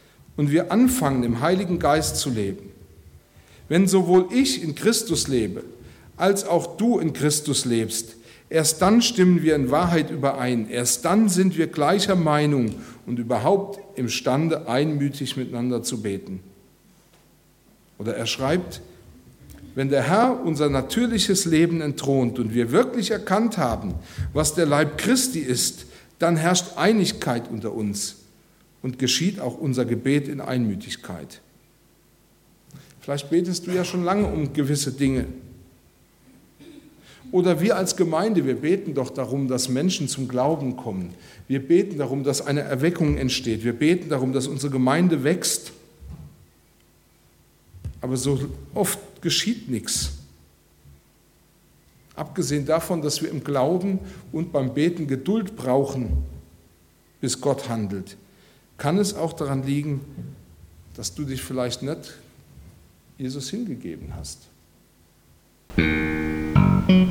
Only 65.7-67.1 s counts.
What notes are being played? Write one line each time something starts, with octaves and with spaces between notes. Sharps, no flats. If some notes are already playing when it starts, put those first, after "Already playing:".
D#2
F#1
F#3